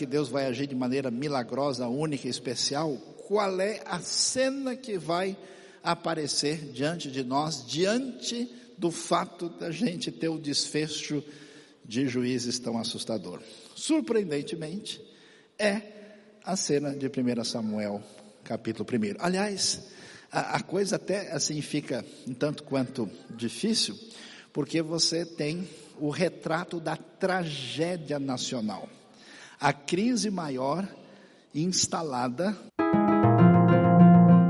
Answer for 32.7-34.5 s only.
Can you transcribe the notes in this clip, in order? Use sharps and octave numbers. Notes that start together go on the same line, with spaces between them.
E4 G#4
G#3
E4 G#4
A#2
F3 C4 F4
A#2
F3 C4 F4
A#2
F3 C4 F4
A#2
F3 C4 F4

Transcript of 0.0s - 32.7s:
Deus vai agir de maneira milagrosa, única e especial? Qual é a cena que vai aparecer diante de nós, diante do fato da gente ter o desfecho de juízes tão assustador? Surpreendentemente, é a cena de 1 Samuel, capítulo 1. Aliás, a, a coisa até assim fica um tanto quanto difícil, porque você tem o retrato da tragédia nacional a crise maior instalada